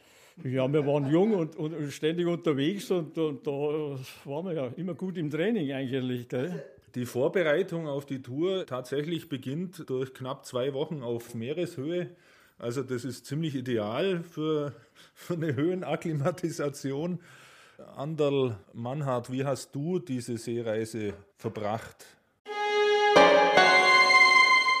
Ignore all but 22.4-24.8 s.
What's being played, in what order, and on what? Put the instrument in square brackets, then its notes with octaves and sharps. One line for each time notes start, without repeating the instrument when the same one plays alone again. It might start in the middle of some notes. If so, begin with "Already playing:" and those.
[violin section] G#4
[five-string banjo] C#4 C5 D5
[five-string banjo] F#4 C#5 [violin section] C6 C7